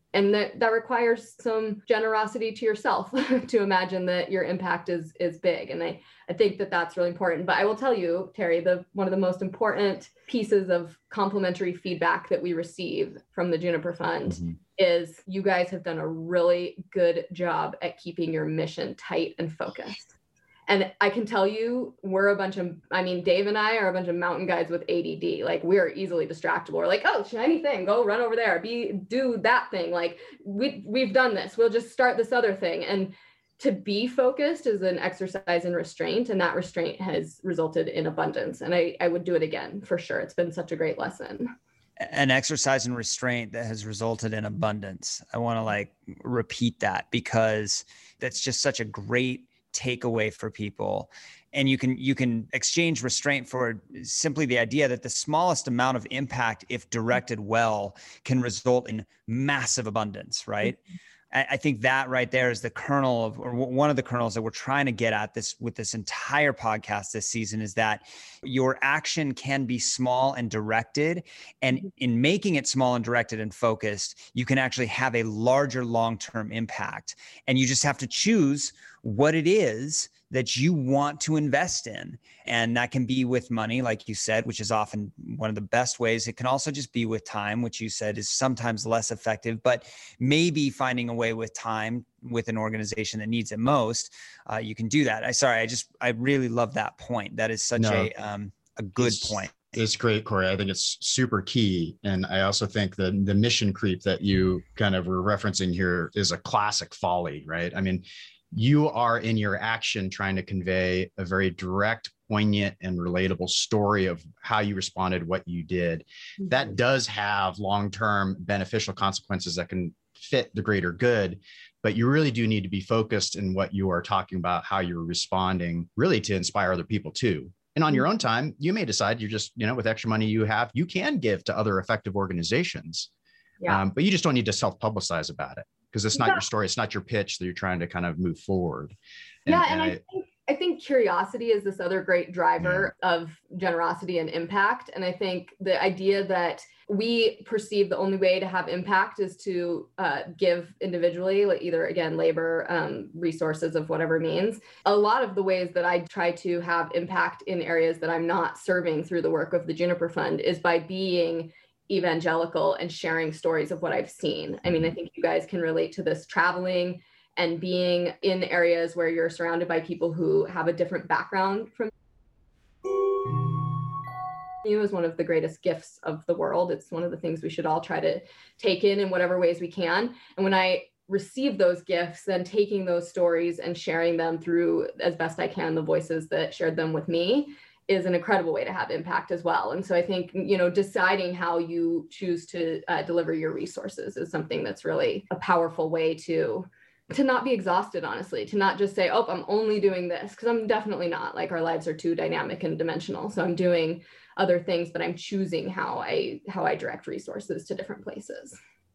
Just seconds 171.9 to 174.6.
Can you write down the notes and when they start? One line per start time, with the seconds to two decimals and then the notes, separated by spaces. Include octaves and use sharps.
172.84 F#4 G4 B4 C#6
173.25 B2 D#3
174.04 F#5 B6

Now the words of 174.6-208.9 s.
you is one of the greatest gifts of the world. It's one of the things we should all try to take in in whatever ways we can. And when I receive those gifts, then taking those stories and sharing them through as best I can the voices that shared them with me is an incredible way to have impact as well. And so I think, you know, deciding how you choose to uh, deliver your resources is something that's really a powerful way to to not be exhausted honestly to not just say oh i'm only doing this because i'm definitely not like our lives are too dynamic and dimensional so i'm doing other things but i'm choosing how i how i direct resources to different places